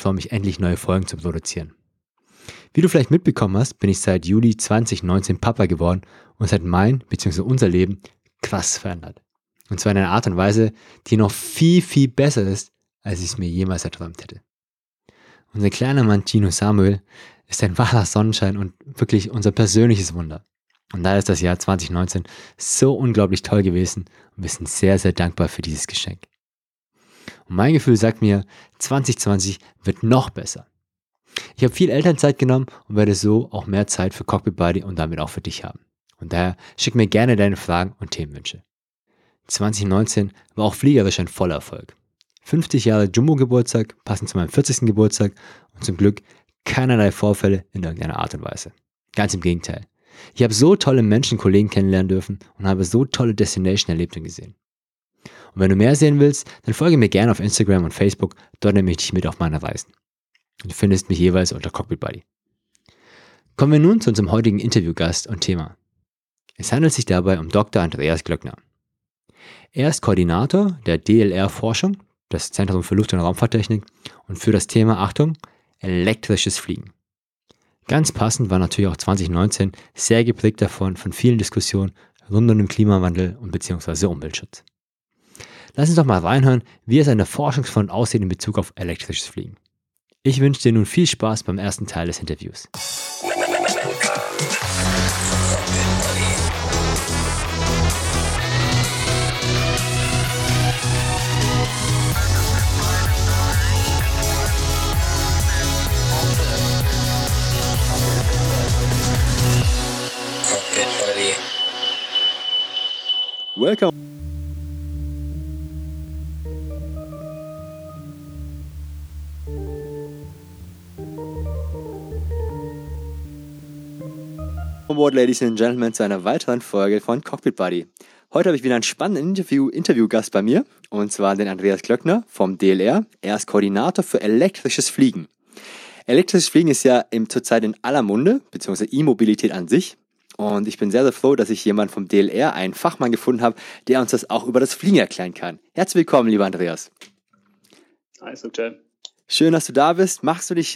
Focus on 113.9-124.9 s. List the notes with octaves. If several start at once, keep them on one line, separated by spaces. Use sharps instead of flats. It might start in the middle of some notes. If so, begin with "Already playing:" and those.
Already playing: D3
D#2
D3
D2
D#3
D2
D2
D#3 A#4
D5
D#3
D#5
D5
D#3 D#5
F2
D3
D2
D2
D2
D3 A4
G4
A4
D3
F2
F2
D#3 G4
A#4
D#2 A#4
D5
C5
D#3 A#4
A4
G4
D#2 A4
A#4
A4
D3 A#4
D2
D3
D3
D#3 C5
D#2 D#5
F5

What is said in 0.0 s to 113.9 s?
freue mich endlich, neue Folgen zu produzieren. Wie du vielleicht mitbekommen hast, bin ich seit Juli 2019 Papa geworden und es hat mein bzw. unser Leben krass verändert. Und zwar in einer Art und Weise, die noch viel, viel besser ist, als ich es mir jemals erträumt hätte. Unser kleiner Mann Tino Samuel ist ein wahrer Sonnenschein und wirklich unser persönliches Wunder. Und da ist das Jahr 2019 so unglaublich toll gewesen und wir sind sehr, sehr dankbar für dieses Geschenk. Und mein Gefühl sagt mir, 2020 wird noch besser. Ich habe viel Elternzeit genommen und werde so auch mehr Zeit für Cockpit Buddy und damit auch für dich haben. Und daher schick mir gerne deine Fragen und Themenwünsche. 2019 war auch fliegerisch ein voller Erfolg. 50 Jahre Jumbo-Geburtstag, passend zu meinem 40. Geburtstag und zum Glück keinerlei Vorfälle in irgendeiner Art und Weise. Ganz im Gegenteil. Ich habe so tolle Menschen, Kollegen kennenlernen dürfen und habe so tolle Destination erlebt und gesehen. Und wenn du mehr sehen willst, dann folge mir gerne auf Instagram und Facebook, dort nehme ich dich mit auf meine Reisen. Du findest mich jeweils unter Cockpit Buddy. Kommen wir nun zu unserem heutigen Interviewgast und Thema. Es handelt sich dabei um Dr. Andreas Glöckner. Er ist Koordinator der DLR-Forschung, das Zentrum für Luft- und Raumfahrttechnik, und für das Thema, Achtung, elektrisches Fliegen. Ganz passend war natürlich auch 2019 sehr geprägt davon von vielen Diskussionen rund um den Klimawandel und beziehungsweise Umweltschutz. Lass uns doch mal reinhören, wie es an der Forschungsfront aussieht in Bezug auf elektrisches Fliegen. Ich wünsche dir nun viel Spaß beim ersten Teil des Interviews. Welcome